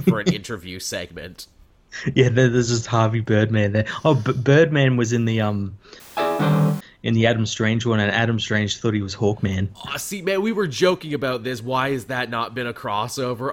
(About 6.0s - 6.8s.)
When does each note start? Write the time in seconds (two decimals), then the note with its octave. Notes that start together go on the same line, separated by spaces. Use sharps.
6.17 E4 G#4 A4 D5 E5 G#5
6.39 D3 D#3 G3 C#4 D4 C5